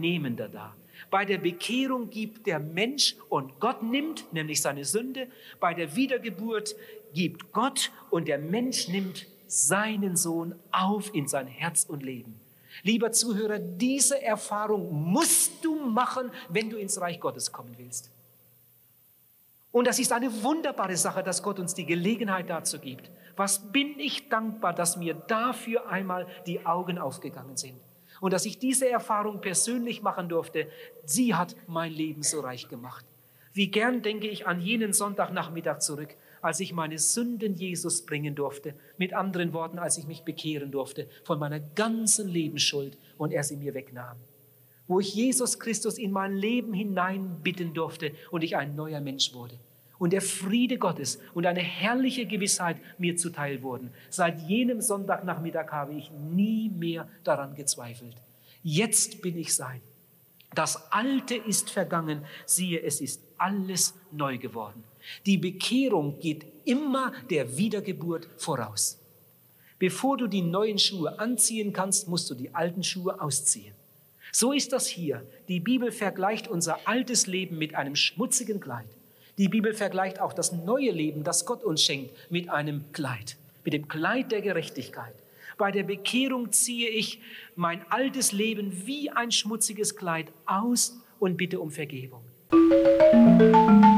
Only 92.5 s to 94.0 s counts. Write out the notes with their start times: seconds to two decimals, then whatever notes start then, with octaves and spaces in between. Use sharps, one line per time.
92.52 E4
92.71 C#5
92.85 C#5
93.00 D#5
93.13 A#3
93.26 F3
93.40 A4
93.54 A5
93.68 G#3
93.83 A5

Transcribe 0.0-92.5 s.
Nehmender da. Bei der Bekehrung gibt der Mensch und Gott nimmt, nämlich seine Sünde. Bei der Wiedergeburt gibt Gott und der Mensch nimmt seinen Sohn auf in sein Herz und Leben. Lieber Zuhörer, diese Erfahrung musst du machen, wenn du ins Reich Gottes kommen willst. Und das ist eine wunderbare Sache, dass Gott uns die Gelegenheit dazu gibt. Was bin ich dankbar, dass mir dafür einmal die Augen aufgegangen sind. Und dass ich diese Erfahrung persönlich machen durfte. Sie hat mein Leben so reich gemacht. Wie gern denke ich an jenen Sonntagnachmittag zurück, als ich meine Sünden Jesus bringen durfte. Mit anderen Worten, als ich mich bekehren durfte von meiner ganzen Lebensschuld und er sie mir wegnahm. Wo ich Jesus Christus in mein Leben hineinbitten durfte und ich ein neuer Mensch wurde und der Friede Gottes und eine herrliche Gewissheit mir zuteil wurden. Seit jenem Sonntagnachmittag habe ich nie mehr daran gezweifelt. Jetzt bin ich sein. Das Alte ist vergangen, siehe, es ist alles neu geworden. Die Bekehrung geht immer der Wiedergeburt voraus. Bevor du die neuen Schuhe anziehen kannst, musst du die alten Schuhe ausziehen. So ist das hier. Die Bibel vergleicht unser altes Leben mit einem schmutzigen Kleid. Die Bibel vergleicht auch das neue Leben, das Gott uns schenkt, mit einem Kleid, mit dem Kleid der Gerechtigkeit. Bei der Bekehrung ziehe ich mein altes Leben wie ein schmutziges Kleid aus und bitte um Vergebung.